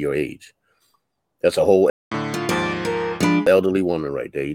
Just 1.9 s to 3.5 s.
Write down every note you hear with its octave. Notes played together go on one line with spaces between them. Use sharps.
A2 D3
F4
D#2 G#2 F3 D5
A#4
F3 G#3 D4 B5